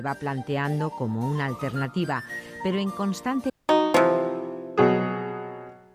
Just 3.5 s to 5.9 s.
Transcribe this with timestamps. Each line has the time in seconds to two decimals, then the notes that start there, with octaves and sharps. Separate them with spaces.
3.69 D#4 F#4
3.94 C3 E3 F3
4.78 B2 F#3 G#4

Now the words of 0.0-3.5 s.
va planteando como una alternativa, pero en constante